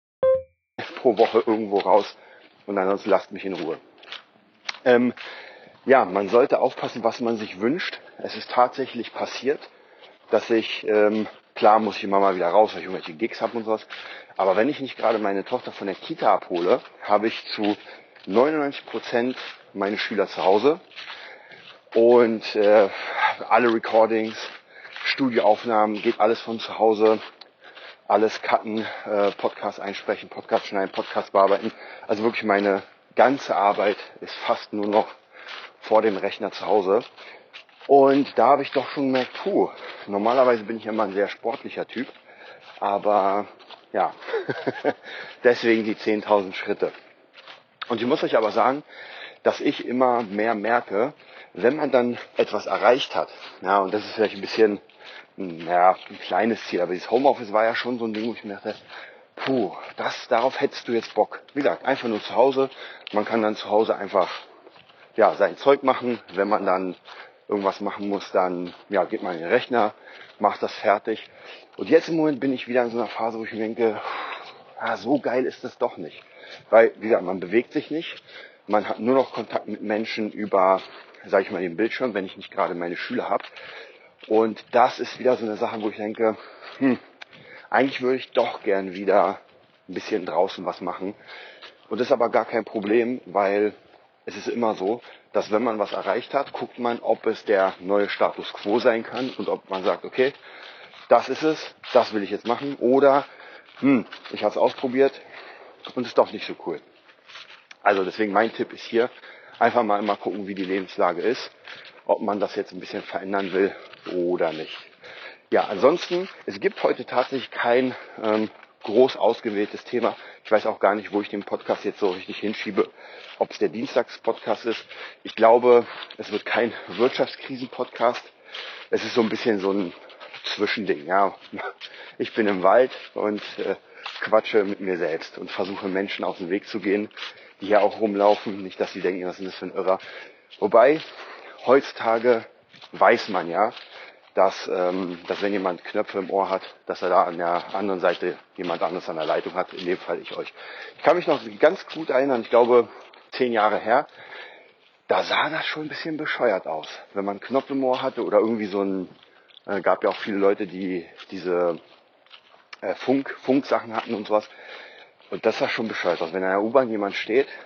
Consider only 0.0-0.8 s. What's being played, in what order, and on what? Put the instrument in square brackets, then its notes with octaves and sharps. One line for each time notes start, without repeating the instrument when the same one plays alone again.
[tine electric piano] C5